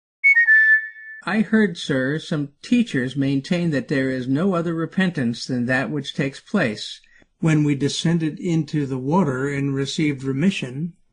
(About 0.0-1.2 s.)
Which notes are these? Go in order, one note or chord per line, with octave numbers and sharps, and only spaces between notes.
C#7
A#6
A6